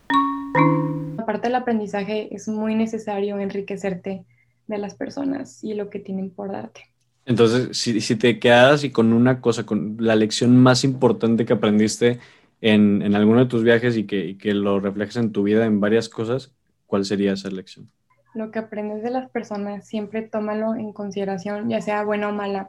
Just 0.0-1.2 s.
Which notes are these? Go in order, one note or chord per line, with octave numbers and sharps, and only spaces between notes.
C#4 C#6
D#3 C#4 D4 E4